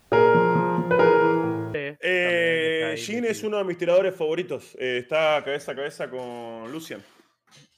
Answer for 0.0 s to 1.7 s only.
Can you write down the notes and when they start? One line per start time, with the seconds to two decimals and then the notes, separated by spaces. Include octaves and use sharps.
0.12 A#2 G#4 A#4
0.34 F3
0.55 F3
0.78 F3
0.91 B4
0.99 E3 G#4 A#4
1.21 E3
1.44 A2